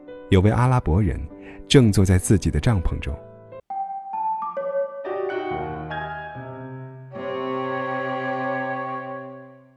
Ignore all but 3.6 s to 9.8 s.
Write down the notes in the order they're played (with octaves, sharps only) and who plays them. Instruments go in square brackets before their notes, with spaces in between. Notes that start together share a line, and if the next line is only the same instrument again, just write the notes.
[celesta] G5
A5
D6
C#5
[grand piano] F#4 G4 D5 D#5
D#4 F#4 G5 F#6 C#7
D#2 D#3
D#5 E5 G#5 F6 G6 G#6
C3
[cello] C3 G4 [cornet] C#5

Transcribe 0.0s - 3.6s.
有位阿拉伯人正坐在自己的帐篷中，